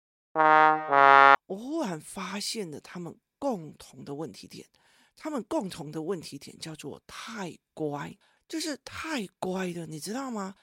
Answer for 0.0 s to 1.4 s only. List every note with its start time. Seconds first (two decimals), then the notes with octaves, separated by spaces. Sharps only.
0.36 D#3
0.91 C#3